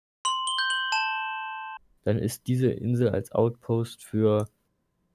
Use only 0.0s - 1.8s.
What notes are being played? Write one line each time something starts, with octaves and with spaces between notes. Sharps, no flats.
C6 F#7
G7
G6
F#7
A5 E7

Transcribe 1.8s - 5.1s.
dann ist diese Insel als Outpost für